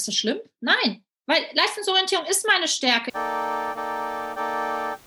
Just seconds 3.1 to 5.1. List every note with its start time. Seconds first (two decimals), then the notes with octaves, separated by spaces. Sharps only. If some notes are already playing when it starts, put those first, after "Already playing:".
3.14 A#3 D#4 A4 D5 G5
3.74 A#3 D#4 A4 D5 G5
4.36 A#3 D#4 A4 D5 G5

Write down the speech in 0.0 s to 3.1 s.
Ist das schlimm? Nein, weil Leistungsorientierung ist meine Stärke.